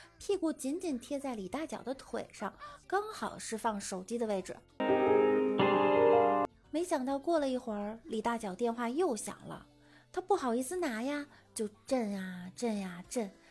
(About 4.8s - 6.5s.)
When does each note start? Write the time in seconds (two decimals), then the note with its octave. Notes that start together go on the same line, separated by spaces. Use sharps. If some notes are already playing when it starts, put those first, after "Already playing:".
Already playing: G#3 C4 D#4 A#4
4.89 G4
5.06 G#4
5.59 G3 D4 G4 G#4 C5
5.95 A#4
6.13 F5